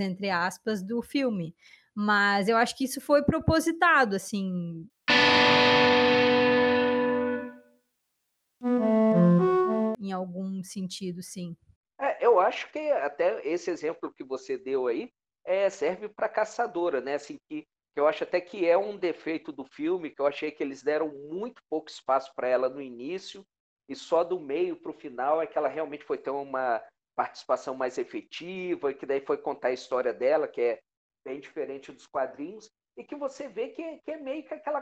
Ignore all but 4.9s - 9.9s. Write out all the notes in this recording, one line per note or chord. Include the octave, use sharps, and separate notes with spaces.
B3 D4
B3
A3
F3
F#4
A3